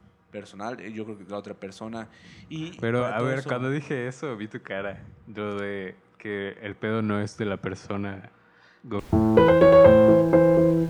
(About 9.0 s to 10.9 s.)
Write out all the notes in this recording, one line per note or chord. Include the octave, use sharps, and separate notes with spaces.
A2
E3 B4
C5
E3 C#5
C#5
A2 C5
E3
E3 C5
E3